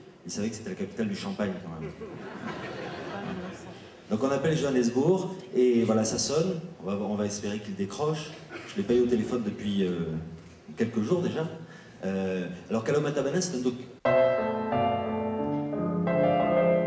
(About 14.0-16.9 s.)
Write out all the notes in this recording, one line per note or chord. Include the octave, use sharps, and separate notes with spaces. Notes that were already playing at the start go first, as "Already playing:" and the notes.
B2 C5 E5
A3
B2 D5 F5
A3
D3
G#3
F3
D3 C5 E5
D5 F5
F3 G#3 C5 E5
C5 E5